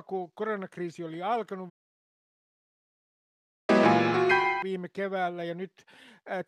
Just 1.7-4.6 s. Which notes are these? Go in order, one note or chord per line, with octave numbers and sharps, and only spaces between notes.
F#3 G#3 B3 E4 G4 D#5
A#2 E3 F4 G#5
F4 F#4
G5 B5 G6 B6 C7 D#7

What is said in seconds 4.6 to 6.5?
viime keväällä ja nyt äh,